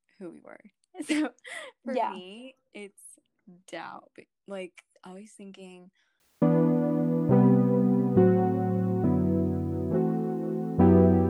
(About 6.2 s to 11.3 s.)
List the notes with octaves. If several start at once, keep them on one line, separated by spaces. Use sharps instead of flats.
E3 B3 D4
C3 G3 B3
A2 F#3 C4 F#4
F#2 D3 F#3 B3 E4
E3 A3 C4 F#4
F#2 F#3 B3 E4 G4